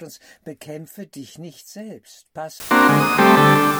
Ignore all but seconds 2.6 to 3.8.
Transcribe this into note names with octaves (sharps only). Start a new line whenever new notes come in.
A#3 C4 D4 F#4
D3 G#3
D#6
G3 A3 C4 G4
D3 G4 A4
D4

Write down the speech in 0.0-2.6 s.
uns, bekämpfe dich nicht selbst. Pass